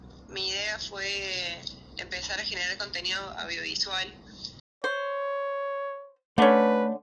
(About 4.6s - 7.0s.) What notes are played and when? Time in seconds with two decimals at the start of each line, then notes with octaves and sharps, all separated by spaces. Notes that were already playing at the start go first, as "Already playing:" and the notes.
4.84 C5 C#5
6.38 D3 A3 C#4 B4